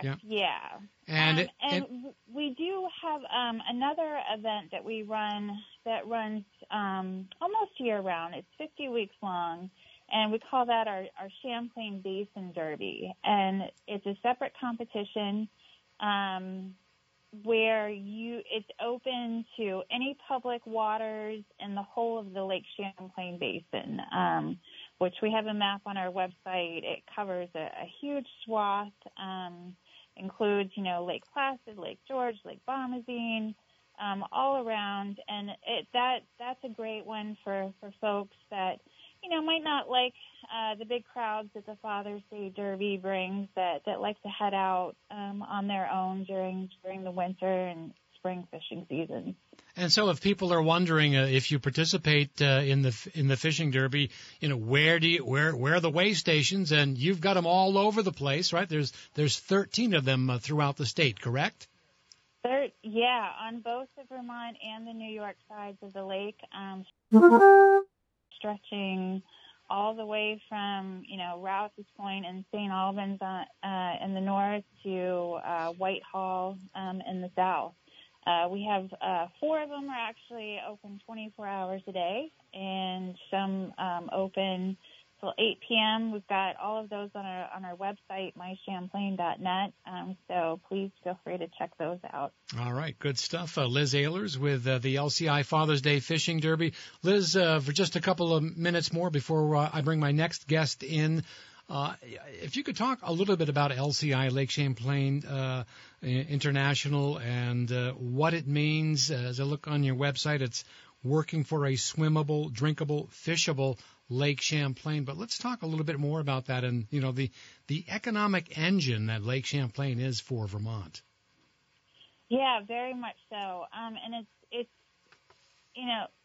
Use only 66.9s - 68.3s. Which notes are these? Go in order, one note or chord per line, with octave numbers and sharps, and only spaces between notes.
A3
F4
A#3
G4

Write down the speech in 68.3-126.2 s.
stretching all the way from, you know, Rouse's Point and St. Albans uh, uh, in the north to uh, Whitehall um, in the south. Uh, we have uh, four of them are actually open 24 hours a day, and some um, open till 8 p.m. We've got all of those on our on our website, mychamplain.net. Um, so please feel free to check those out. All right, good stuff. Uh, Liz Ehlers with uh, the LCI Father's Day Fishing Derby. Liz, uh, for just a couple of minutes more before uh, I bring my next guest in. Uh, if you could talk a little bit about LCI Lake Champlain uh, International and what it means. As I look on your website, it's working for a swimmable, drinkable, fishable Lake Champlain. But let's talk a little bit more about that and, you know, the, the economic engine that Lake Champlain is for Vermont. Yeah, very much so. Um, and it's, it's, you know,